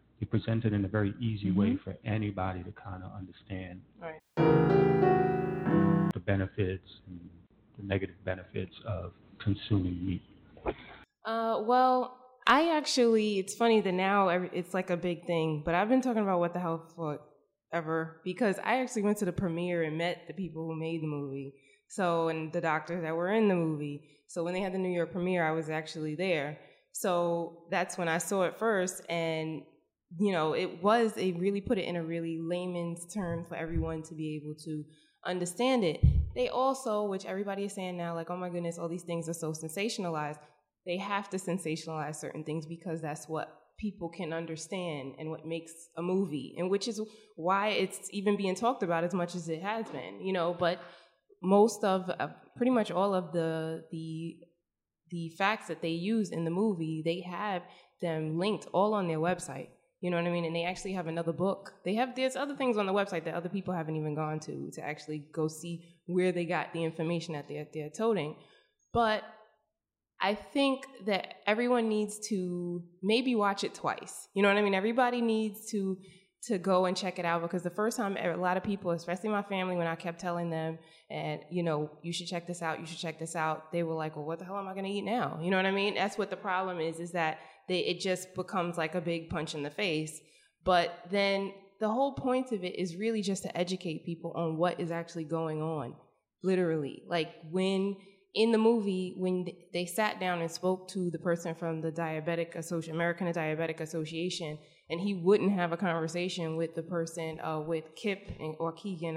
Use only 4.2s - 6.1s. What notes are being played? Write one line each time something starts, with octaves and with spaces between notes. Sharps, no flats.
D2 C#3 E3 A#4
G4
F#4
G2 E3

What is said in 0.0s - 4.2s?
you present it in a very easy way for anybody to kind of understand Right.